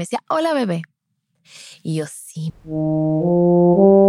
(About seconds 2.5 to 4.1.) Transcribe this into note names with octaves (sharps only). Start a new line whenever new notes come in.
D#3
F3
G3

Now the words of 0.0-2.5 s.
me decía, hola bebé. Y yo, sí,